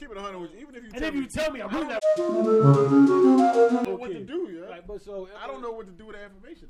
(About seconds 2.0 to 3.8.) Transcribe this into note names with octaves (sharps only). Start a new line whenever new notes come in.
D#5
F4
A3
A4
C#3
G#4
C#4
F#4
C4
F5
A#4
B3